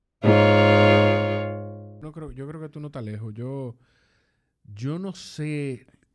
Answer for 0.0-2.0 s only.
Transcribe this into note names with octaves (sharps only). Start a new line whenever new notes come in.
G#2 F4 C#5